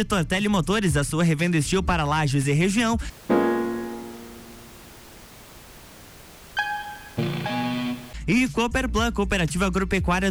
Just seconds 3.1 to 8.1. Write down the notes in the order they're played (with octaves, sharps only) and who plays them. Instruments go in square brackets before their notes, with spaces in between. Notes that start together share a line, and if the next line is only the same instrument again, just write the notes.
[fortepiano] A#2 F3 G#3 A#3 B3 C#4
[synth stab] G#5 G6
[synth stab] A#2 [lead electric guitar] D3 F3
[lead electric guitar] B3 D#5 [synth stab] G#5